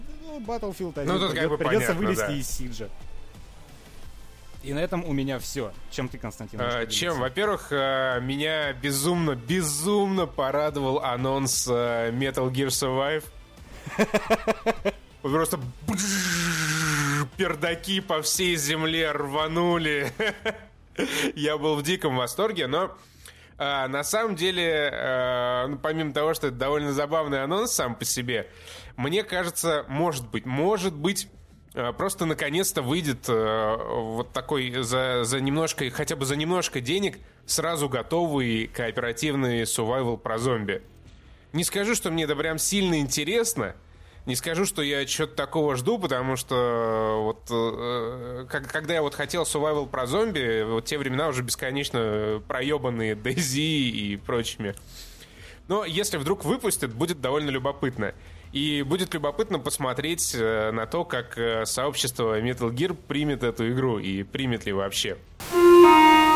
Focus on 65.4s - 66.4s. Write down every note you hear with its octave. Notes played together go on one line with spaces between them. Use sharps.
F4
D#4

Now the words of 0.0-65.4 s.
ну, Battlefield 1 ну, тут как бы придется понятно, вылезти да. из Сиджа. И на этом у меня все. Чем ты, Константин? А, чем? Во-первых, а, меня безумно, безумно порадовал анонс а, Metal Gear Survive. Просто пердаки по всей земле рванули. Я был в диком восторге, но а, на самом деле, а, ну, помимо того, что это довольно забавный анонс сам по себе, мне кажется, может быть, может быть, Э, просто наконец-то выйдет э, вот такой за, за немножко, хотя бы за немножко денег, сразу готовый кооперативный survival про зомби. Не скажу, что мне это прям сильно интересно, не скажу, что я что-то такого жду, потому что вот э, как, когда я вот хотел survival про зомби, вот те времена уже бесконечно проебанные DayZ и прочими. Но если вдруг выпустят, будет довольно любопытно. И будет любопытно посмотреть э, на то, как э, сообщество Metal Gear примет эту игру и примет ли вообще.